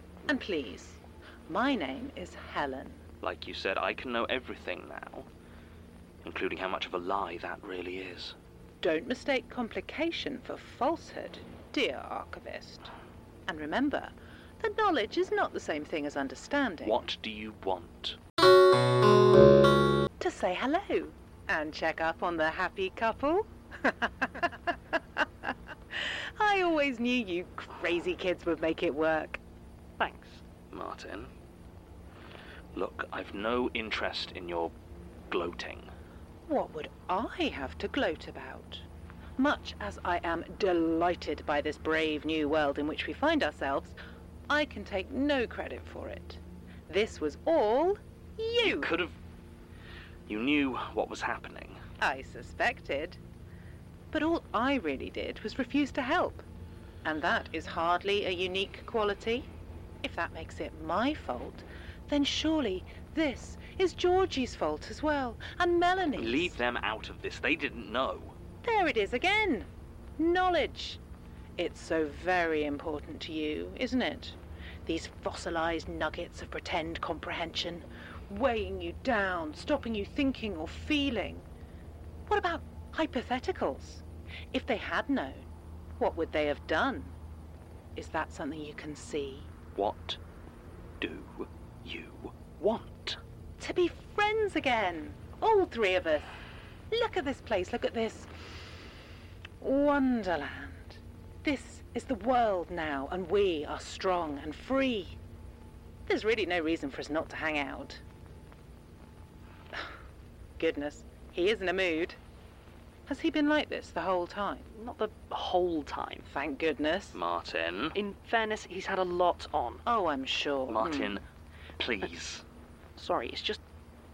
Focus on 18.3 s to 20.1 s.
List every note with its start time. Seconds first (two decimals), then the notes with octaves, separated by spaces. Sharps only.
18.38 E4
18.42 C#4 F#4
18.73 B2
19.03 G#3
19.34 C#2
19.64 C#4